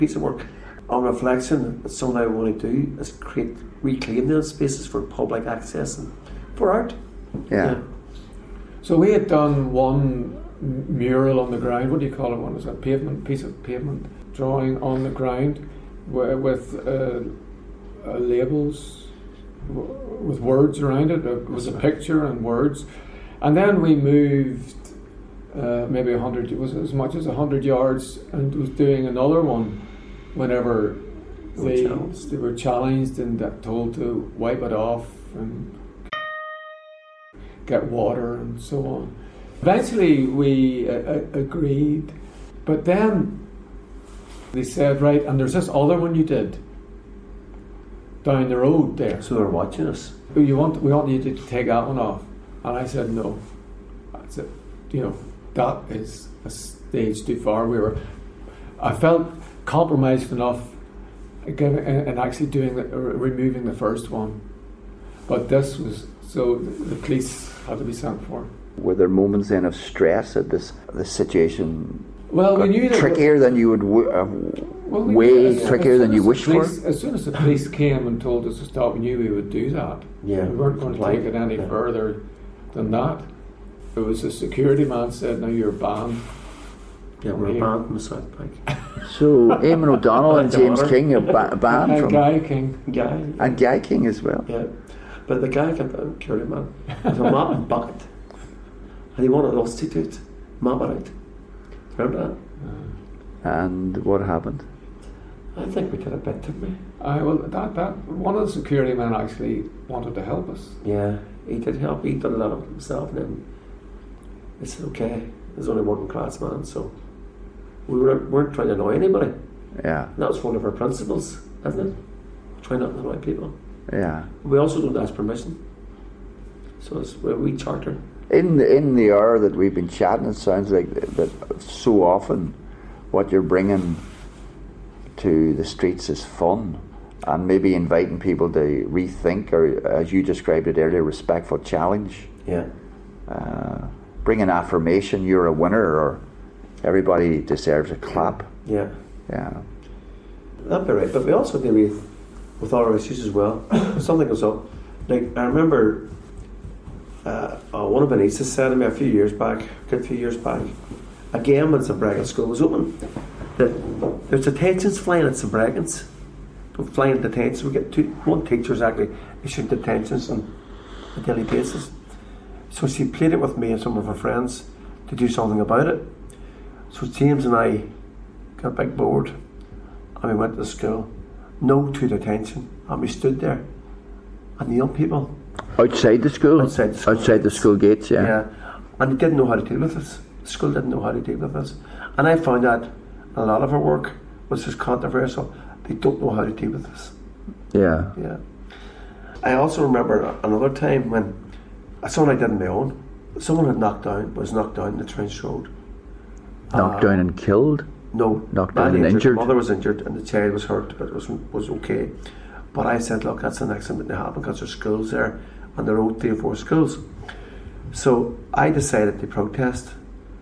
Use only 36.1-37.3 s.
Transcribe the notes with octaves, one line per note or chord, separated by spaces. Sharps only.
D#5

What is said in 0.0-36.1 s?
piece of work. On reflection, it's something I want to do is create, reclaim those spaces for public access and for art. Yeah. So we had done one mural on the ground. What do you call it? One is a pavement piece of pavement drawing on the ground wi- with uh, uh, labels w- with words around it. It was a picture and words, and then we moved uh, maybe a hundred. It was as much as a hundred yards, and was doing another one whenever They were they, challenged. they were challenged and told to wipe it off and